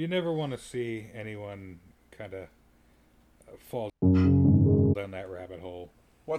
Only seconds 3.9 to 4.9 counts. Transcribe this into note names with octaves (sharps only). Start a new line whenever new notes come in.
F#2
C#3
G#1
G#3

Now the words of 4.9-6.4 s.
down that rabbit hole. Well,